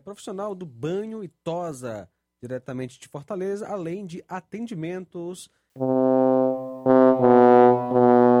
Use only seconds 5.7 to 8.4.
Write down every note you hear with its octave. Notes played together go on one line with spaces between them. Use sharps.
C3
C3
B2
B2